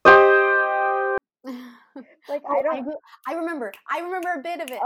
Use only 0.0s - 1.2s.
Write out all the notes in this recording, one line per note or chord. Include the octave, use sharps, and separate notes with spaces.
G4 C5 D#5